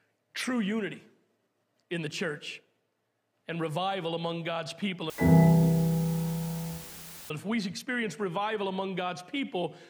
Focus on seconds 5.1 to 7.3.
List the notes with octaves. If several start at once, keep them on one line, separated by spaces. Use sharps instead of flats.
C2 E3 A#4 G#5 B6